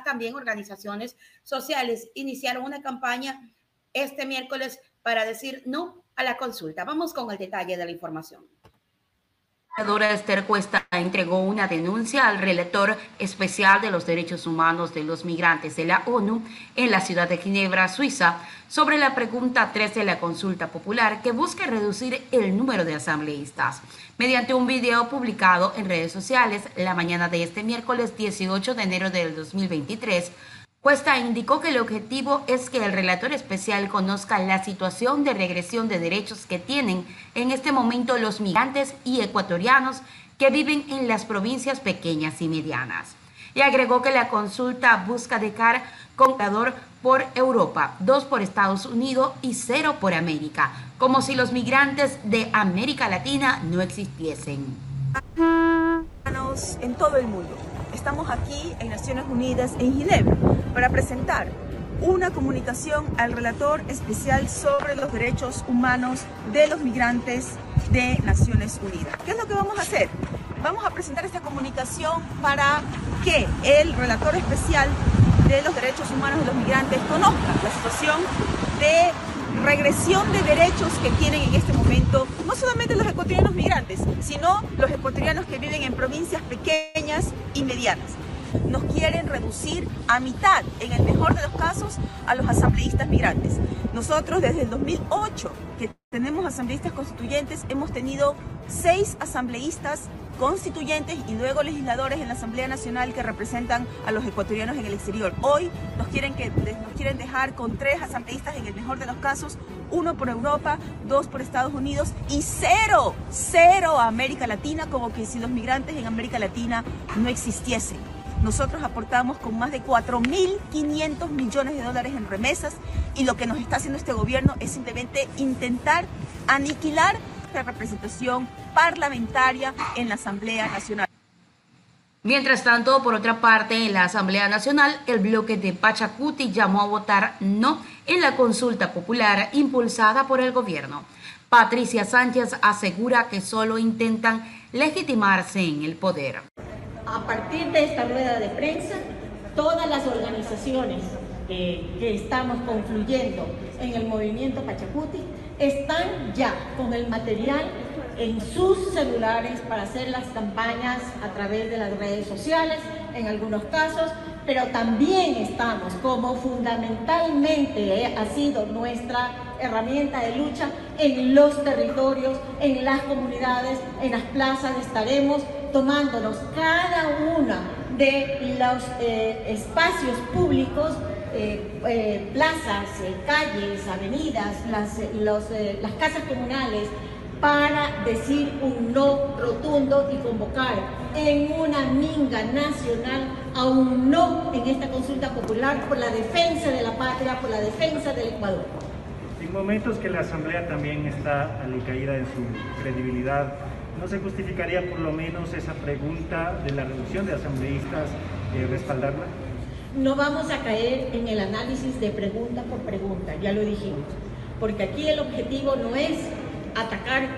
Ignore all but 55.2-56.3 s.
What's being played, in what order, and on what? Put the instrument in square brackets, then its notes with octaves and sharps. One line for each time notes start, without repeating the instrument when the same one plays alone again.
[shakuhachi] E4